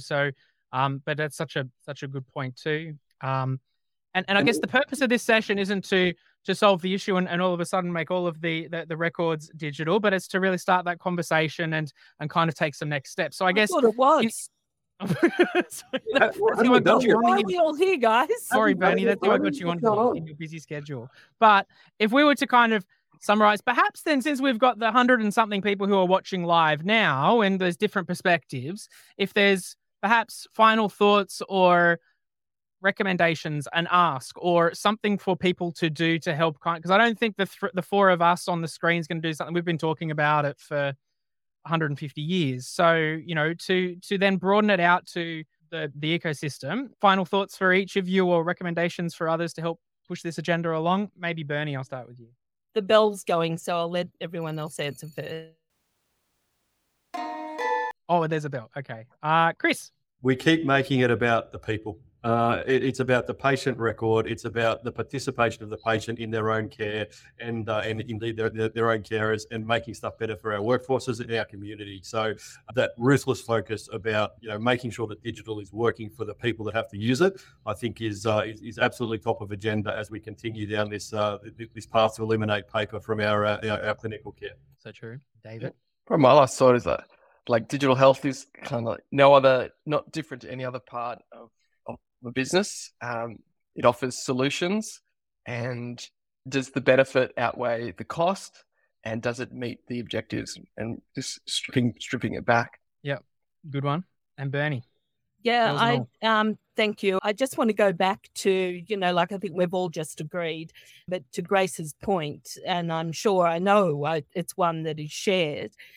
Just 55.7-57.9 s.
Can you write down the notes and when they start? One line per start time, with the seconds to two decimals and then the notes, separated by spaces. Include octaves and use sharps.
57.14 D#4 F4
57.58 B4 A5 B5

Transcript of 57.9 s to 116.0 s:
Oh there's a bell. Okay. Uh chris. We keep making it about the people uh, it, it's about the patient record. It's about the participation of the patient in their own care and uh, and indeed their, their, their, own carers and making stuff better for our workforces and our community. So that ruthless focus about you know making sure that digital is working for the people that have to use it, I think is uh, is, is, absolutely top of agenda as we continue down this uh, this path to eliminate paper from our, uh, our, our clinical care. So true, David. Probably my last thought is that like digital health is kind of like no other, not different to any other part of a business. Um, it offers solutions, and does the benefit outweigh the cost? And does it meet the objectives? And just stripping stripping it back. Yep, good one. And Bernie. Yeah, I um thank you. I just want to go back to, you know, like I think we've all just agreed, but to Grace's point, and I'm sure I know I, it's one that is shared.